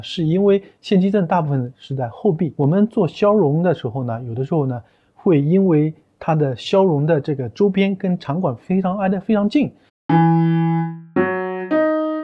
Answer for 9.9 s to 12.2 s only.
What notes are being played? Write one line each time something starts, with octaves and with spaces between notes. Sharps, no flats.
E3
F#3
D#4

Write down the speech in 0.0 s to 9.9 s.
是因为腺肌症大部分是在后壁，我们做消融的时候呢，有的时候呢会因为它的消融的这个周边跟肠管非常挨得非常近，